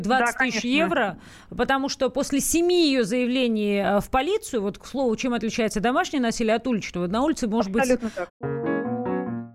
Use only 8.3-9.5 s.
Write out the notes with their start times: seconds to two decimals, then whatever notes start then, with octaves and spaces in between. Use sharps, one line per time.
8.42 C#3 A#3
8.63 E3 G#3 C#4
8.84 A#2 B3
9.05 F#3 C#4
9.26 A#2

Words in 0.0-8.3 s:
20 да, тысяч евро, потому что после семи ее заявлений э, в полицию, вот к слову, чем отличается домашнее насилие от уличного, на улице может Абсолютно быть так.